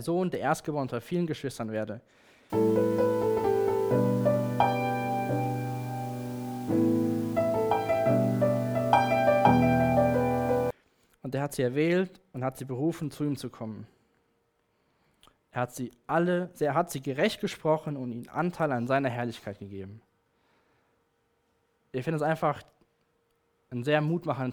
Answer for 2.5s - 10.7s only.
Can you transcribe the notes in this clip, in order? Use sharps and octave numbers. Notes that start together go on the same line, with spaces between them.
A2 G3 E4 A4
B4
B4
A4
A4
G4
A4
B2 G3 D4 B4
D5
G5
B2 B3 D4
A2 E3 B3 E4
E5
A4
G5
E5
B2 G3 D4 E5
D5
E5
G5
E5
D5
E2 B2 B3 G5
E5
E5
D5
B4
B4